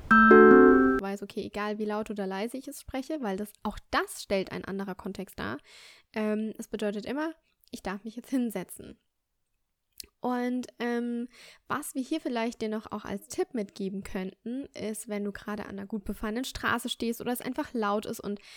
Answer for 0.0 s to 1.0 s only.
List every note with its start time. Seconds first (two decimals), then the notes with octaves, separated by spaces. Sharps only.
0.11 A3 E6 G6
0.31 D4 F#4 A4
0.51 C4
0.71 G4